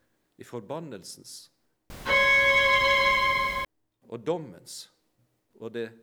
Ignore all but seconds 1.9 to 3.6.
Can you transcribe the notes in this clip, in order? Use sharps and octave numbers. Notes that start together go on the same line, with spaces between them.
C#5 C6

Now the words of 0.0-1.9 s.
i forbannelsens